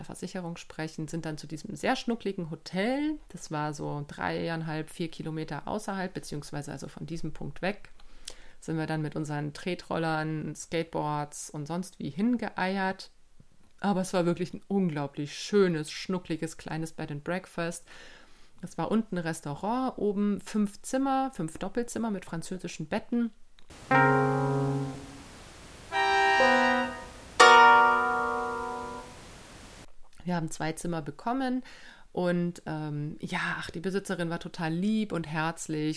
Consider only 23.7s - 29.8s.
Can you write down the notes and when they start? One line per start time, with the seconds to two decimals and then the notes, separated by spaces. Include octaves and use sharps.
23.91 C#3 C4 A#4
25.93 E4 G4 G5 A#5
26.40 B3 C5
27.40 B3 F#4 A#4 D5